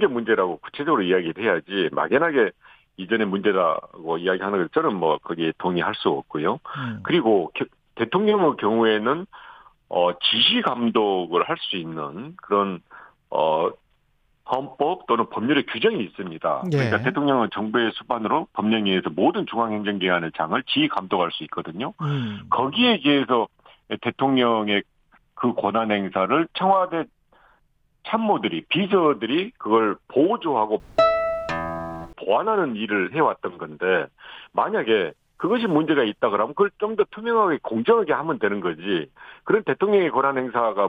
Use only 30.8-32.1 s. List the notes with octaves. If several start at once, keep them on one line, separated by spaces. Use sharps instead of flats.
E5
E2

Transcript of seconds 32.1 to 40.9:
보완하는 일을 해왔던 건데 만약에 그것이 문제가 있다 그러면 그걸 좀더 투명하게 공정하게 하면 되는 거지. 그런 대통령의 권한 행사가